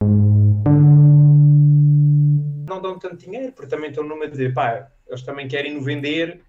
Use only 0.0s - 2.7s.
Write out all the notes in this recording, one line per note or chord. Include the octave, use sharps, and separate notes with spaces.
G#2
D3